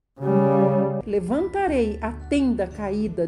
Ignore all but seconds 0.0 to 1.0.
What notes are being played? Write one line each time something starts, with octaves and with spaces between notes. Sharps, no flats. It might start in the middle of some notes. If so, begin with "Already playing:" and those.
C#3 G3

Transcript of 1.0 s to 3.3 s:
levantarei a tenda caída